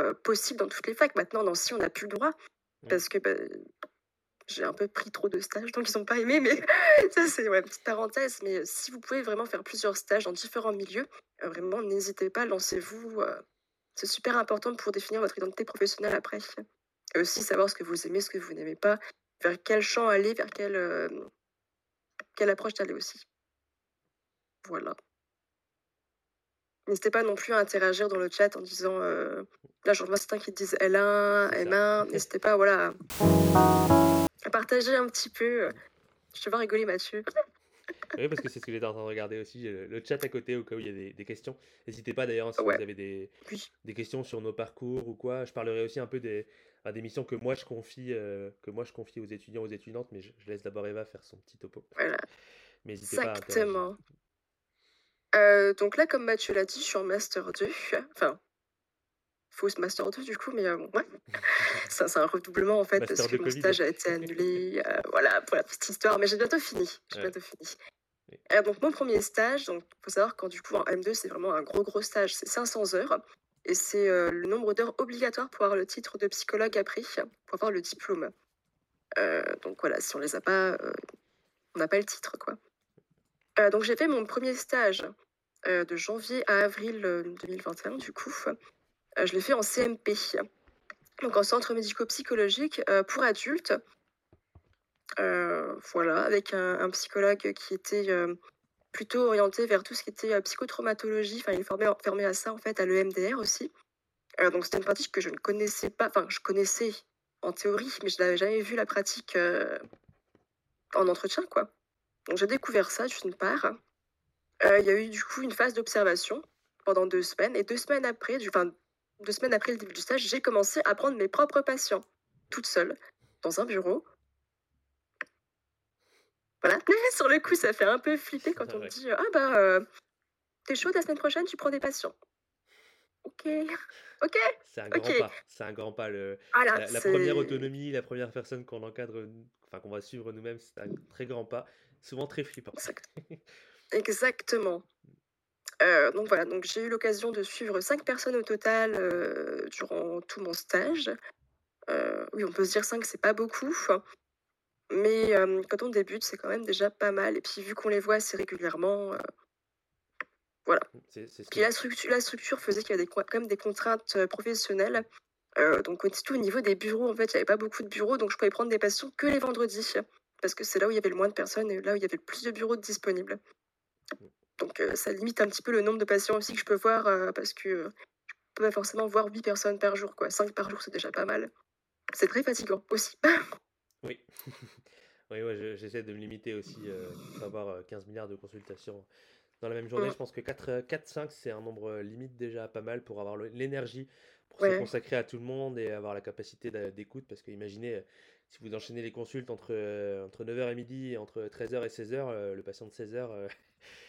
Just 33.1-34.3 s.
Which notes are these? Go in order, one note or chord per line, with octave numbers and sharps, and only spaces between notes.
F#2 E3 G#3
D#4 F#4
C#4 E4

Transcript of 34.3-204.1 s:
à partager un petit peu. Je te vois rigoler Mathieu. Oui, parce que c'est ce que j'étais en train de regarder aussi. Le chat à côté au cas où il y a des, questions. N'hésitez pas d'ailleurs si vous avez des, des questions sur nos parcours ou quoi. Je parlerai aussi un peu des, des missions que moi je confie, euh, que moi je confie aux étudiants, aux étudiantes, mais je, laisse d'abord Eva faire son petit topo. Voilà. Mais n'hésitez pas Exactement. Euh, donc là, comme Mathieu l'a dit, je suis en Master 2. Enfin, fausse Master 2 du coup, mais euh, ouais. ça, c'est un redoublement en fait, parce que mon stage a été annulé. voilà, pour la petite histoire, mais j'ai bientôt fini. J'ai bientôt fini. donc mon premier stage, donc faut savoir du coup en M2 c'est vraiment un gros gros stage, c'est 500 heures et c'est euh, le nombre d'heures obligatoire pour avoir le titre de psychologue appris, pour avoir le diplôme. Euh, donc voilà, si on les a pas, euh, on n'a pas le titre, quoi. Donc j'ai fait mon premier stage de janvier à avril 2021, du coup. je l'ai fait en CMP, donc en centre médico-psychologique pour adultes. voilà, avec un psychologue qui était plutôt orienté vers tout ce qui était euh, psychotraumatologie. Enfin, il est formé, fermé à ça, en fait, à l'EMDR aussi. Euh, donc, c'était une pratique que je ne connaissais pas. Enfin, je connaissais en théorie, mais je n'avais jamais vu la pratique euh, en entretien, quoi. Donc, j'ai découvert ça, d'une part. Il y a eu, du coup, une phase d'observation pendant deux semaines. Et deux semaines après, du, enfin, deux semaines après le début du stage, j'ai commencé à prendre mes propres patients, toute seule, dans un bureau, voilà. Sur le coup, ça fait un peu flipper quand on me dit Ah bah, euh, t'es chaud la semaine prochaine, tu prends des patients. Ok, ok. C'est un grand pas. C'est un grand pas. Le, ah la, première autonomie, la première personne qu'on encadre, enfin qu'on va suivre nous-mêmes, c'est un très grand pas, souvent très flippant. Exactement. Euh, donc voilà, donc j'ai eu l'occasion de suivre cinq personnes au total euh, durant tout mon stage. oui, on peut se dire cinq, c'est pas beaucoup. Mais quand on débute, c'est quand même déjà pas mal. Et puis vu qu'on les voit assez régulièrement, voilà. Puis la structure, la structure faisait qu'il y avait quand même des contraintes professionnelles. donc tout au niveau des bureaux, en fait, il n'y avait pas beaucoup de bureaux, donc je pouvais prendre des patients que les vendredis, parce que c'est là où il y avait le moins de personnes et là où il y avait le plus de bureaux disponibles. Donc ça limite un petit peu le nombre de patients aussi que je peux voir, parce que je peux pas forcément voir 8 personnes par jour, quoi. 5 par jour, c'est déjà pas mal. C'est très fatigant aussi. Oui. Oui, ouais, j'essaie de me limiter aussi, euh, d'avoir 15 euh, milliards de consultations dans la même journée. Je pense que 4, 4-5, euh, c'est un nombre euh, limite déjà pas mal pour avoir l'énergie pour se consacrer à tout le monde et avoir la capacité d'écoute. Parce que imaginez, si vous enchaînez les consultes entre, entre 9h et midi et entre 13h et 16h, le patient de 16h,